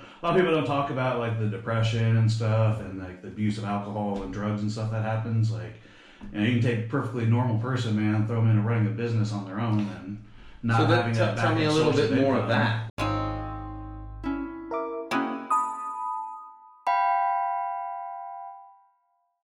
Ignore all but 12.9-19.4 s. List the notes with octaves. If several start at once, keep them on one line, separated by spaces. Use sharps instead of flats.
G#1 F3 G#3 C4 D#4 C#5
C#4 E4
A#4 E5 D6
G#3 A#3 C#4 E4 F#4 G5 D#6 F#6
A5 B5 D#6
F5 G5 B5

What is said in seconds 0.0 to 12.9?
A lot of people don't talk about like the depression and stuff, and like the abuse of alcohol and drugs and stuff that happens. Like you know, you can take a perfectly normal person, man, and throw them into running a business on their own and not So that, having tell, that tell me a little bit more of that.